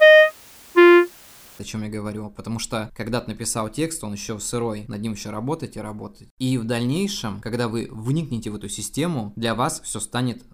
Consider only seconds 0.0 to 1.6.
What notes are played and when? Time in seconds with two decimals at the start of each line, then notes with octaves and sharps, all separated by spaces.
0.01 D#5
0.77 F4